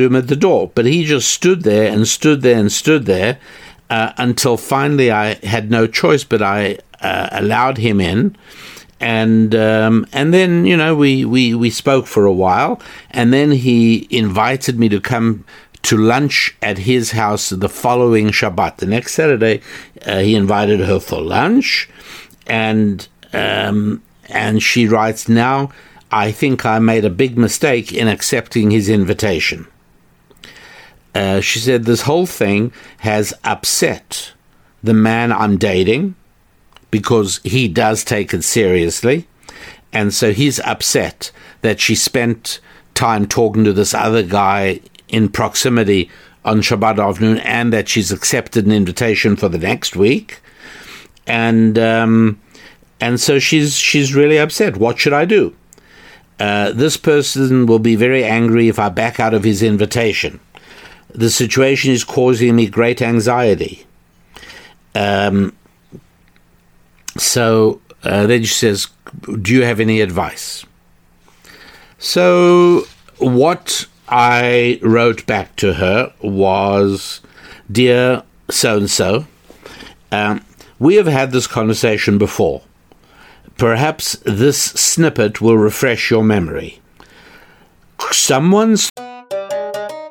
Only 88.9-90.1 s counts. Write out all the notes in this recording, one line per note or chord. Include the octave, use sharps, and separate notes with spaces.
B3
G3
G#3
G#3
D#4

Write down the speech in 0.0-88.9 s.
to him at the door, but he just stood there and stood there and stood there uh, until finally I had no choice, but I uh, allowed him in and um, and then you know we, we we spoke for a while, and then he invited me to come to lunch at his house the following Shabbat. The next Saturday, uh, he invited her for lunch, and um, and she writes now. I think I made a big mistake in accepting his invitation. Uh, she said this whole thing has upset the man I'm dating because he does take it seriously. And so he's upset that she spent time talking to this other guy in proximity on Shabbat afternoon and that she's accepted an invitation for the next week. And um, and so she's she's really upset. What should I do? Uh, this person will be very angry if I back out of his invitation. The situation is causing me great anxiety. Um, so uh, then she says, Do you have any advice? So what I wrote back to her was, Dear so and so, we have had this conversation before. Perhaps this snippet will refresh your memory. Someone's